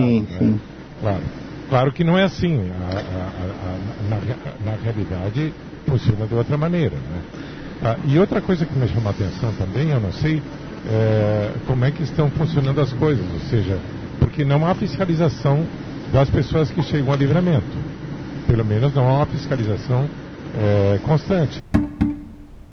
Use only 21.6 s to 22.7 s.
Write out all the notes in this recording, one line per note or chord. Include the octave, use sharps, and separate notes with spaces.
D4
D4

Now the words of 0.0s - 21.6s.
Sim, né? sim. Claro. Claro que não é assim. A, a, a, na, na, realidade, funciona de outra maneira. Né? Ah, e outra coisa que me chamou a atenção também, eu não sei é, como é que estão funcionando as coisas, ou seja, porque não há fiscalização das pessoas que chegam a livramento. Pelo menos não há uma fiscalização é, constante.